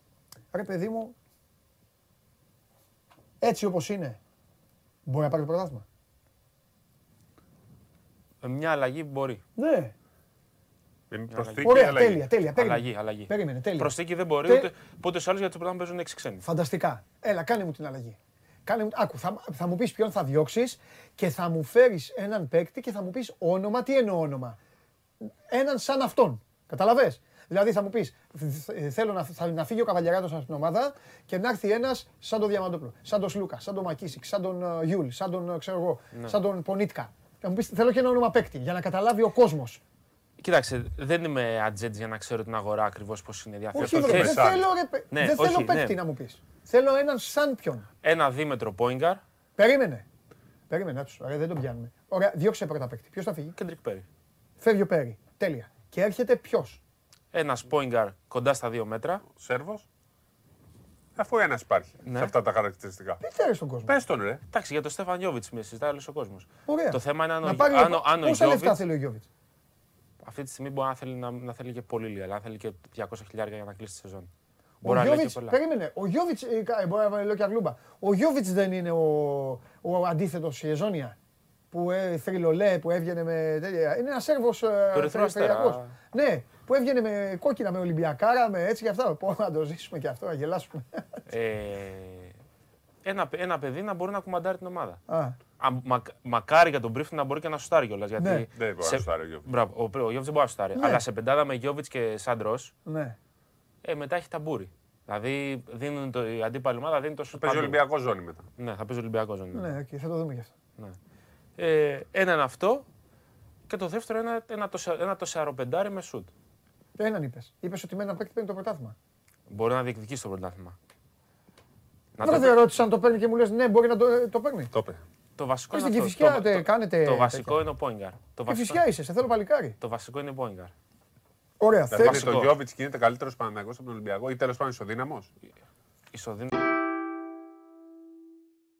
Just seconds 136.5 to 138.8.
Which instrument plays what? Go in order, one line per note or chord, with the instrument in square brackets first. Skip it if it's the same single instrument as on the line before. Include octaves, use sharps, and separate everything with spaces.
[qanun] E4 G4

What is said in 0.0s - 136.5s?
ρε, παιδί μου, έτσι όπως είναι, μπορεί να πάρει το πρωτάθλημα; Με μια αλλαγή μπορεί. Ναι. Είναι προσθήκη Ωραία, αλλαγή. τέλεια, τέλεια. Περίμενε. Αλλαγή, αλλαγή. Περίμενε, τέλεια. Προσθήκη δεν μπορεί, Τε- ούτε, ούτε σε άλλους γιατί στο πρωτάθλημα παίζουν 6 ξένοι. Φανταστικά. Έλα, κάνε μου την αλλαγή. Κάνε μου... Άκου, θα, θα μου πεις ποιον θα διώξεις και θα μου φέρεις έναν παίκτη και θα μου πεις όνομα. Τι εννοώ όνομα; Έναν σαν αυτόν. Καταλαβες; Δηλαδή θα μου πεις, «Θ- θέλω να, θα, να φύγει ο Καβαλιαράτος από την ομάδα και να έρθει ένας σαν τον Διαμαντόπουλο, σαν τον Σλούκα, σαν τον Μακίσικ, σαν τον ε, Γιούλ, σαν τον, ε, ξέρω εγώ, σαν τον Πονίτκα. Θα μου πεις, θέλω και ένα όνομα παίκτη για να καταλάβει ο κόσμος. Κοίταξε, δεν είμαι agent για να ξέρω την αγορά ακριβώς πώς είναι διαθέσιμη. Όχι, το βρε, δεν μεσάκι. θέλω, ρε, παί- Ναι, δεν όχι, θέλω παίκτη ναι. να μου πεις. Θέλω έναν σαν ποιον. Ένα δίμετρο point guard, Περίμενε. Περίμενε, άσ' τους. Ωραία, δεν τον πιάνουμε. Ωραία, διώξε πρώτα παίκτη. Ποιος θα φύγει; Κέντρικ Πέρι. Φεύγει ο Πέρι. Τέλεια. Και έρχεται ποιος; Ένας πόιγκαρ κοντά στα 2 μέτρα. Σέρβος. Αφού ένας υπάρχει Ναι. σε αυτά τα χαρακτηριστικά. Τι θέλεις στον κόσμο; Πες τον ρε. Εντάξει, για τον Στέφαν Γιώβιτς με συζητάει όλος ο κόσμος. Ωραία. Το θέμα είναι αν να ο, πάρει αν, ο- αν ο Πόσα λεφτά Γιώβιτ. θέλει ο Γιώβιτς; Αυτή τη στιγμή μπορεί να θέλει, να, να θέλει και πολύ λίγα, αλλά αν θέλει και 200 χιλιάρια για να κλείσει τη σεζόν. Ο Μπορεί να λέει και Γιώβιτ, πολλά. περίμενε. Ο Γιώβιτς, μπορεί να λέω και αγλούμπα. Ο Γιώβιτς δεν είναι ο, ο αντίθετος Ιεζόνια. Που ε, θρυλολέ, που έβγαινε με τέτοια. Είναι ένας Σέρβος Ερυθρό Αστέρα. Ναι, που έβγαινε με κόκκινα, με Ολυμπιακάρα, με έτσι και αυτά. Πω να το ζήσουμε και αυτό, να γελάσουμε. Ε, ένα, ένα παιδί να μπορεί να κουμαντάρει την ομάδα. Α, Α, μα, μακάρι για τον Μπρίφτη να μπορεί και να σουτάρει κιόλας. Γιατί Ναι. Δεν μπορεί σε- να σουτάρει ο Γιώβιτς. Μπράβο, ο, ο Γιώβιτς δεν μπορεί να σουτάρει. Ναι. Αλλά σε πεντάδα με Γιώβιτς και Σάντρος, ναι. Ε, μετά έχει ταμπούρι. Δηλαδή δίνουν το, η αντίπαλη ομάδα δίνει το σουτ. Παίζει παντού. Ολυμπιακό ζώνη μετά. Ναι, θα παίζει Ολυμπιακό ζώνη. Ναι, οκ, θα το δούμε γι' αυτό. Ναι. Ε, ένα είναι αυτό. Και το δεύτερο είναι ένα, το, ένα τεσσαροπεντάρι με σουτ. Έναν είπες. Είπες ότι με έναν παίκτη παίρνει το πρωτάθλημα. Μπορεί να διεκδικήσει το πρωτάθλημα. Να Τώρα το, δεν ρώτησα αν το παίρνει και μου λες ναι, μπορεί να το, ε, το παίρνει. Το είπε. το βασικό Και είναι στην αυτό. Κηφισιά το, τε- το- κάνετε το βασικό τέτοια. είναι ο point guard. Το Και βασικό, φυσικά είσαι, σε θέλω παλικάρι. το βασικό είναι ο point guard. Ωραία, Δηλαδή θέλεις. με τον Γιώβιτς γίνεται καλύτερος Παναγιώ από τον Ολυμπιακό ή τέλος πάντων ισοδύναμος; Ισοδύναμο.